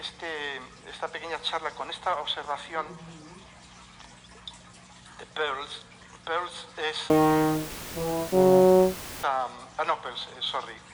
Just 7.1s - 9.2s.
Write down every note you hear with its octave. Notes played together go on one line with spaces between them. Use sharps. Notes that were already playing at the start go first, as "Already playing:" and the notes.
Already playing: D#3
E3
C#3 F#3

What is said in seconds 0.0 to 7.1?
este, esta pequeña charla con esta observación de Pearls. Pearls es,